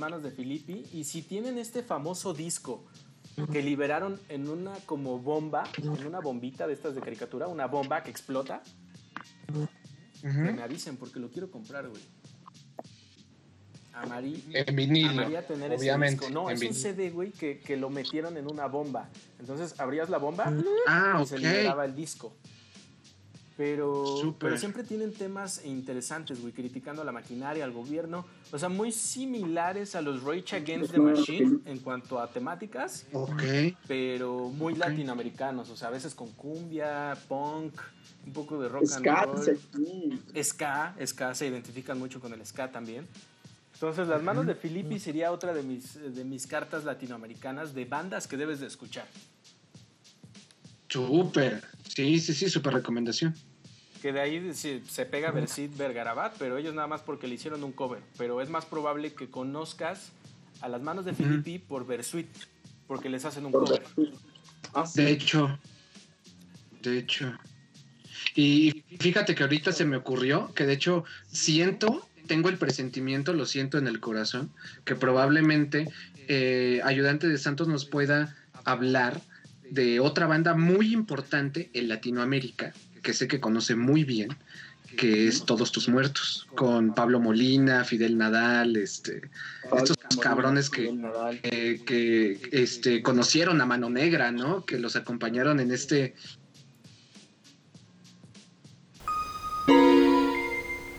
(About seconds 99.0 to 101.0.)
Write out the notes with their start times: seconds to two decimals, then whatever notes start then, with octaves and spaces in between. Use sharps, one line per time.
99.08 D#6
99.68 C#4 F4 A#4 B4 A#5 B5
100.35 C7